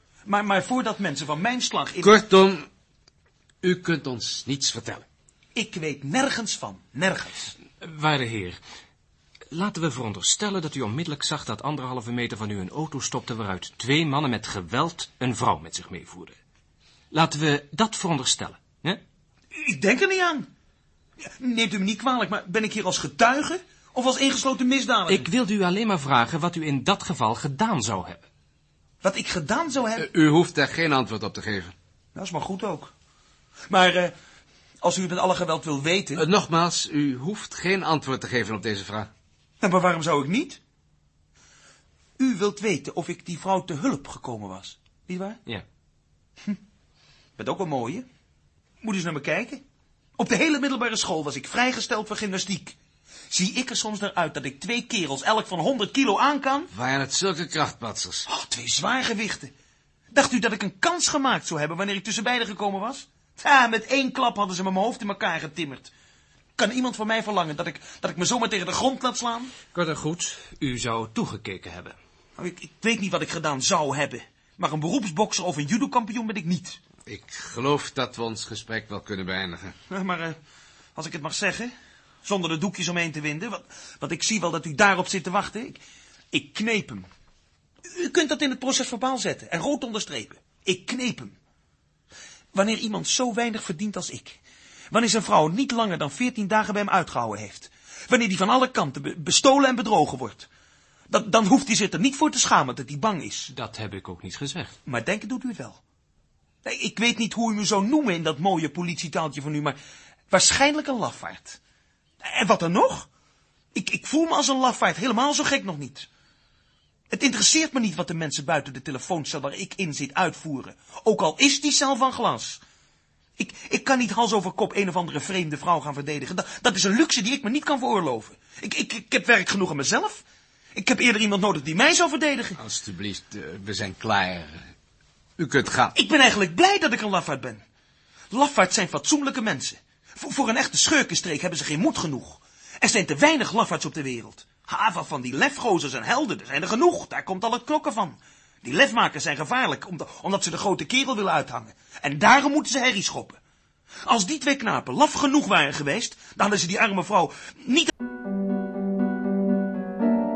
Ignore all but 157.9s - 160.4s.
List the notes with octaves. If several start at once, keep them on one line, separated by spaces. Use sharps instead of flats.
B3 F#4
G3
B3 F#4
G3
B3 F#4
G3
B3 F#4
F#3
A#3 D4 A#4 E5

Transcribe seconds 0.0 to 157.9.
Maar, maar voordat mensen van mijn slag... In... Kortom, U kunt ons niets vertellen. Ik weet nergens van. Nergens. Waarde heer, laten we veronderstellen dat u onmiddellijk zag dat anderhalve meter van u een auto stopte waaruit twee mannen met geweld een vrouw met zich meevoerden. Laten we dat veronderstellen, hè? Ik denk er niet aan. Ja, Neemt u me niet kwalijk, maar ben ik hier als getuige of als ingesloten misdadiger? Ik wilde u alleen maar vragen wat u in dat geval gedaan zou hebben. Wat ik gedaan zou hebben? U hoeft daar geen antwoord op te geven. Dat is maar goed ook. Maar eh, als u het met alle geweld wil weten... Eh, nogmaals, u hoeft geen antwoord te geven op deze vraag. Nou, maar waarom zou ik niet? U wilt weten of ik die vrouw te hulp gekomen was. Niet waar? Ja. Bent ook een mooie. Moet eens naar me kijken. Op de hele middelbare school was ik vrijgesteld voor gymnastiek. Zie ik er soms naar uit dat ik twee kerels elk van 100 kilo aan kan? Waren het zulke krachtpatsers? Oh, twee zwaargewichten. Dacht u dat ik een kans gemaakt zou hebben wanneer ik tussen beiden gekomen was? Ja, met één klap hadden ze me mijn hoofd in elkaar getimmerd. Kan iemand van mij verlangen dat ik, dat ik me zomaar tegen de grond laat slaan? Kort en goed, u zou toegekeken hebben. Nou, ik, ik weet niet wat ik gedaan zou hebben. Maar een beroepsbokser of een judokampioen ben ik niet. Ik geloof dat we ons gesprek wel kunnen beëindigen. Ja, maar eh, als ik het mag zeggen, zonder de doekjes omheen te winden, want, want ik zie wel dat u daarop zit te wachten. Ik, ik kneep hem. U kunt dat in het proces verbaal zetten en rood onderstrepen. Ik kneep hem. Wanneer iemand zo weinig verdient als ik, wanneer zijn vrouw niet langer dan veertien dagen bij hem uitgehouden heeft, wanneer die van alle kanten be- bestolen en bedrogen wordt, dan, dan hoeft hij zich er niet voor te schamen dat hij bang is. Dat heb ik ook niet gezegd. Maar denken doet u het wel. Nee, ik weet niet hoe u me zou noemen in dat mooie politietaaltje van u, maar waarschijnlijk een lafaard. En wat dan nog? Ik, ik voel me als een lafaard, helemaal zo gek nog niet. Het interesseert me niet wat de mensen buiten de telefooncel waar ik in zit uitvoeren. Ook al is die cel van glas. Ik, ik kan niet hals over kop een of andere vreemde vrouw gaan verdedigen. Dat, dat is een luxe die ik me niet kan veroorloven. Ik, ik, ik heb werk genoeg aan mezelf. Ik heb eerder iemand nodig die mij zou verdedigen. Alsjeblieft, eh, we zijn klaar. U kunt gaan. Ik ben eigenlijk blij dat ik een lafaard ben. Lafaards zijn fatsoenlijke mensen. Voor, voor een echte schurkenstreek hebben ze geen moed genoeg. Er zijn te weinig lafaards op de wereld. Ha, van- die lefgozers en helden, er zijn er genoeg. Daar komt al het klokken van. Die lefmakers zijn gevaarlijk, omdat, omdat ze de grote kerel willen uithangen. En daarom moeten ze herrie schoppen. Als die twee knapen laf genoeg waren geweest, dan hadden ze die arme vrouw niet